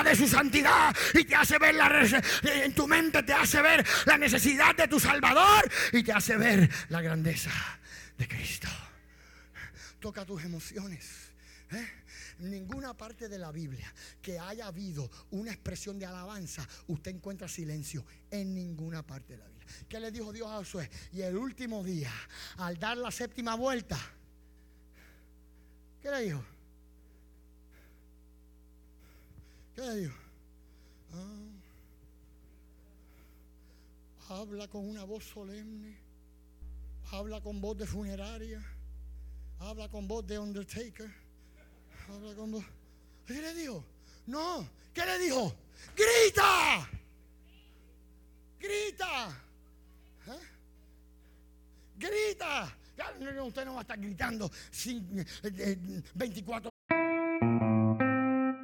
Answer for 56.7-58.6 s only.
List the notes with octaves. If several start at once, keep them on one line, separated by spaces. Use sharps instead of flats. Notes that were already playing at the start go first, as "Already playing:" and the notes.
E4
A#2
A2
C4